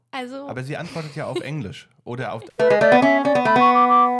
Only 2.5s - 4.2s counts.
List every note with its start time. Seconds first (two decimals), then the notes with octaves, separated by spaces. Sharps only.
2.59 A3 B4
2.70 G#3
2.81 A3 D5
2.92 B3
3.02 C#4 E5
3.24 C#4 D5
3.35 B3
3.45 A3 B5
3.56 B3 C#6
3.75 D6
3.89 D6